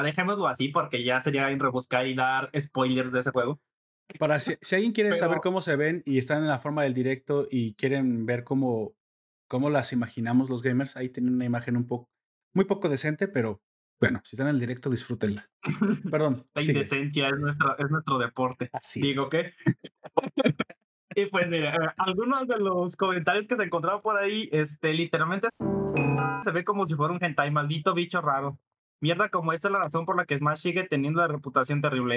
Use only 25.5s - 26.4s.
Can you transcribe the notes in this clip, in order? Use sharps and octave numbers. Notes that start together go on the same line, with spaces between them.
D2 A2 G3
D#2 C#3 B3 C#4 A4 D#7
G5 B5 D#6 F6